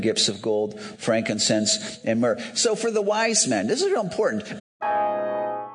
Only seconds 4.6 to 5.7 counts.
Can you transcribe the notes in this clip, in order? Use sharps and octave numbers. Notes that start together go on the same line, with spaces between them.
C#2 G#2 B2 A3 B4 D#5 G#5